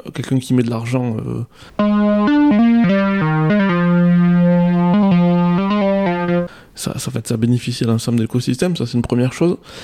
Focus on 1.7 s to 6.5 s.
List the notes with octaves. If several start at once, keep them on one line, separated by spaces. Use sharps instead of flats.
G#3
D4
G#3
A#3
F3
G3
D#3
G#3
G3
F3
G#3
G3
F3
G3
G#3
G3
F3
F3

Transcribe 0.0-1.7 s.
quelqu'un qui met de l'argent, euh,